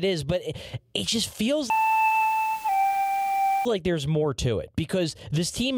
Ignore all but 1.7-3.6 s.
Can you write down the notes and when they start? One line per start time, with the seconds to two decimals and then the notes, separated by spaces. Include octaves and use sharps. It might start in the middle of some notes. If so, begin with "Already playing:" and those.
Already playing: A5
2.64 A5
2.69 G5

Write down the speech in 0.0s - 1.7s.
it is, but it, it just feels